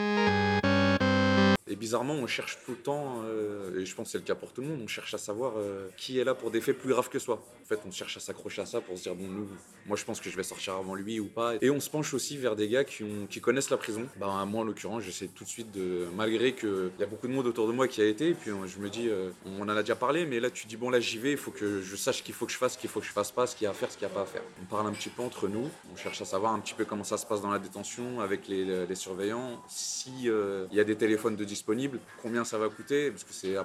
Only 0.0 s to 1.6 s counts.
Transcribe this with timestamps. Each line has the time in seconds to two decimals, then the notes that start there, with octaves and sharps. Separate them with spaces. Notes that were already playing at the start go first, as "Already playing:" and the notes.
Already playing: G#3
0.17 A#4
0.26 G2 G#4
0.63 G2 C#4
1.00 G2 C4
1.37 G3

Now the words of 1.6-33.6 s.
Et bizarrement, on cherche tout le temps, euh, et je pense que c'est le cas pour tout le monde, on cherche à savoir euh, qui est là pour des faits plus graves que soi. En fait, on cherche à s'accrocher à ça pour se dire, bon, nous, moi je pense que je vais sortir avant lui ou pas. Et on se penche aussi vers des gars qui, connaissent la prison. Bah, moi, en l'occurrence, j'essaie tout de suite de, malgré qu'il y a beaucoup de monde autour de moi qui a été, et puis je me dis, euh, on en a déjà parlé, mais là tu dis, bon, là j'y vais, il faut que je sache qu'il faut que je fasse, qu'il faut que je fasse pas, ce qu'il y a à faire, ce qu'il n'y a pas à faire. On parle un petit peu entre nous, on cherche à savoir un petit peu comment ça se passe dans la détention avec les, surveillants, s'il il y a des téléphones de disponibles, combien ça va coûter, parce que c'est la